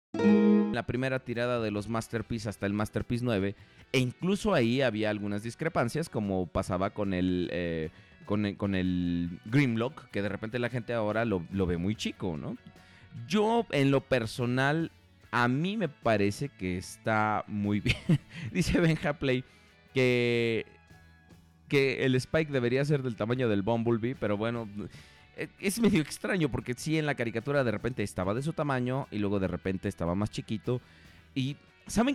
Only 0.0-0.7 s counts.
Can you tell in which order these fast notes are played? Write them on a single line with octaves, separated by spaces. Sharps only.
E4 A#4 G#3 G#4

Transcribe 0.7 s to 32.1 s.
la primera tirada de los Masterpiece hasta el Masterpiece 9. E incluso ahí había algunas discrepancias, como pasaba con el, eh, con el, con el Grimlock, que de repente la gente ahora lo, lo ve muy chico, ¿no? Yo, en lo personal, a mí me parece que está muy bien. Dice Benja Play que, que el Spike debería ser del tamaño del Bumblebee, pero bueno, eh, es medio extraño porque sí en la caricatura de repente estaba de su tamaño y luego de repente estaba más chiquito. Y ¿saben